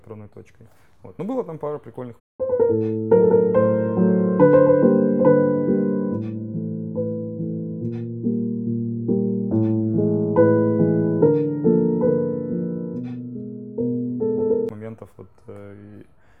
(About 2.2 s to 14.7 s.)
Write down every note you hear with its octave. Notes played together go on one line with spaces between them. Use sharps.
C5
B4
A#4
A2 A4
F#3 A3 A#4
A4
A#4
A2 C5
F#3 A3
D3 B4
C5
B4
G3 A#3 C5
C5
D3 B4
G3 A#3
A2
E3 A3
A2 B4
E3 A3
A#2
G3 A#3
A#2
G3 A#3
A2
E3 G#3
A2 B4
E3 G#3
D3 A#4
F3 A#3 A4
B4
D3 A#4
F3 A#3
B2
G#3
B2 A#4
G#3 A4
A4
A#4